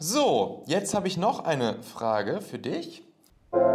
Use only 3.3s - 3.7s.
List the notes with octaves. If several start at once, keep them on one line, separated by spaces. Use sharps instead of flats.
A2 F3 C4 F4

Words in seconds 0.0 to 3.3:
So, jetzt habe ich noch eine Frage für dich